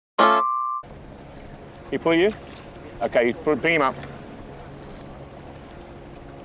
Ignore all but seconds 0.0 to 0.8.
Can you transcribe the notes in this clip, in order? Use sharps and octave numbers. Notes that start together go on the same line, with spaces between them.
A3 C#4 F4 A4 C6 D6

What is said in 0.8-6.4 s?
He pull you? Okay, you bring him up.